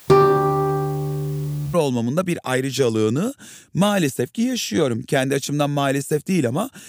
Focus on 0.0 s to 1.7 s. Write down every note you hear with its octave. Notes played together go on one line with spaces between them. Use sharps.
D2 G4